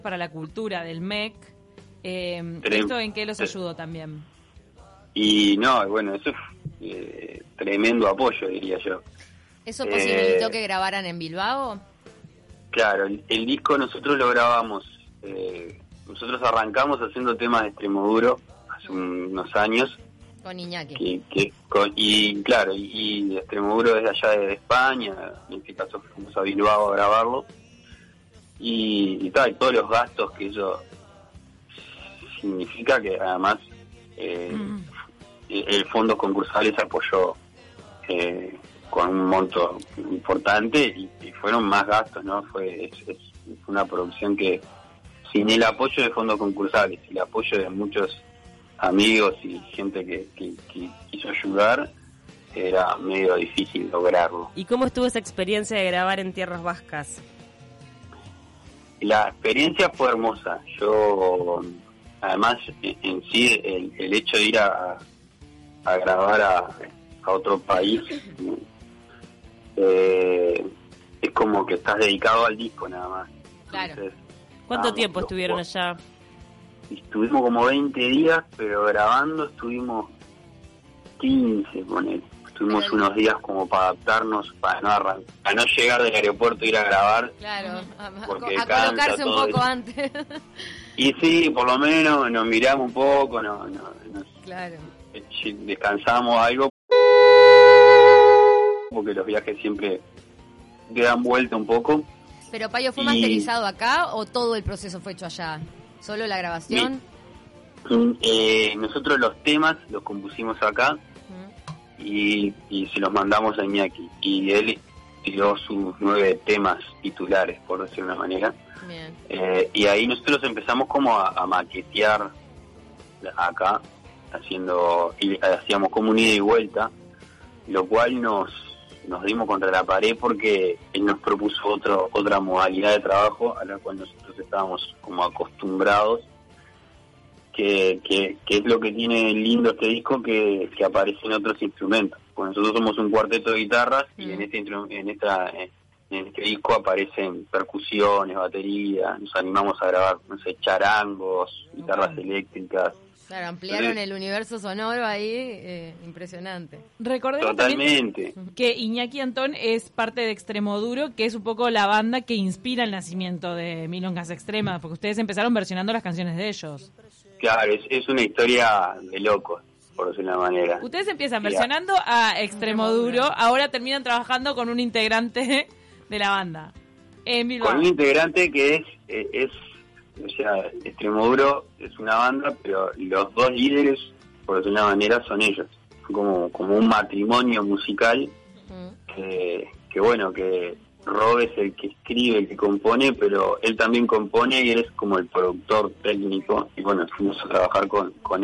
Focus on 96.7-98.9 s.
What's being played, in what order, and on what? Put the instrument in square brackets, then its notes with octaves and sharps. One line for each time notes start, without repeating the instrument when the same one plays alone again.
[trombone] G#4 [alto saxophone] B4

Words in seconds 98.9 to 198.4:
porque los viajes siempre te dan vuelta un poco. ¿Pero Payo fue Y- masterizado acá o todo el proceso fue hecho allá? ¿Solo la grabación? Eh, nosotros los temas los compusimos acá Mm. y, y se los mandamos a Iñaki. Y él tiró sus nueve temas titulares, por decirlo de una manera. Bien. Eh, y ahí nosotros empezamos como a, a maquetear acá, haciendo, y hacíamos como un ida y vuelta, lo cual nos, nos dimos contra la pared porque él nos propuso otro, otra modalidad de trabajo a la cual nosotros estábamos como acostumbrados, que, que, que es lo que tiene lindo este disco, que, que aparecen otros instrumentos. Pues nosotros somos un cuarteto de guitarras y en este, en esta en este disco aparecen percusiones, baterías, nos animamos a grabar, no sé, charangos, guitarras eléctricas. Claro, ampliaron el universo sonoro ahí, eh, impresionante. Recordemos Totalmente. que Iñaki Antón es parte de Extremoduro, que es un poco la banda que inspira el nacimiento de Milongas Extremas, porque ustedes empezaron versionando las canciones de ellos. Claro, es, es una historia de locos. por decirlo de una manera. Ustedes empiezan versionando a Extremoduro, ahora terminan trabajando con un integrante de la banda. Bilbao. Con un integrante que es, eh, es, o sea, Extremoduro es una banda, pero los dos líderes, por decirlo de una manera, son ellos. Como, como un matrimonio musical que, que bueno, que Rob es el que escribe, el que compone, pero él también compone y él es como el productor técnico. Y bueno, fuimos a trabajar con, con